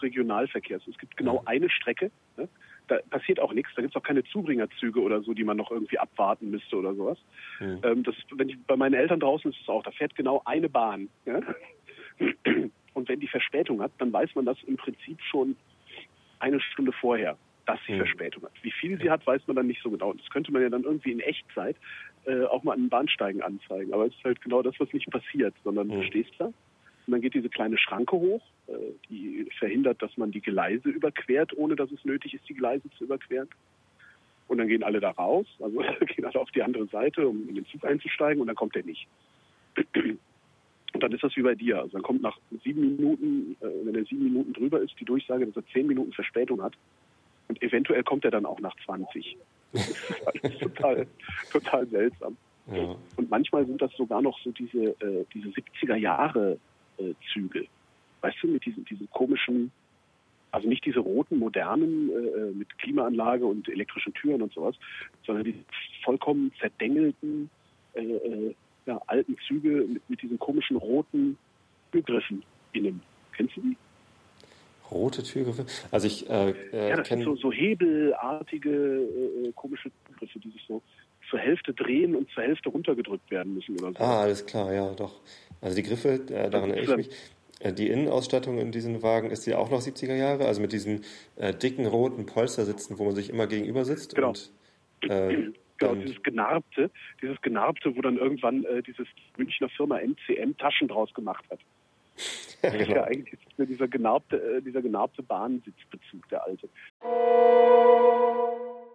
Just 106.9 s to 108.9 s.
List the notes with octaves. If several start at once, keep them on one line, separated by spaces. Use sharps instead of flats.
A#3 B4